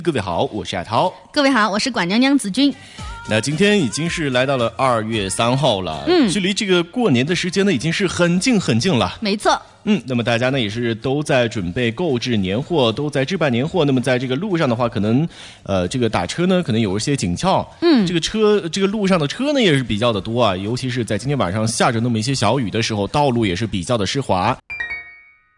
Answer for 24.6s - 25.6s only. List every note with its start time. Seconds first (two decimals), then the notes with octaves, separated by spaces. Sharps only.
24.70 D7
24.80 A#6
24.90 C#7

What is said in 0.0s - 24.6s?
各位好，我是亚涛。各位好，我是管娘娘子君。那今天已经是来到了二月三号了，嗯，距离这个过年的时间呢，已经是很近很近了。没错。嗯，那么大家呢也是都在准备购置年货，都在置办年货。那么在这个路上的话，可能呃这个打车呢可能有一些紧俏。嗯，这个车这个路上的车呢也是比较的多啊，尤其是在今天晚上下着那么一些小雨的时候，道路也是比较的湿滑。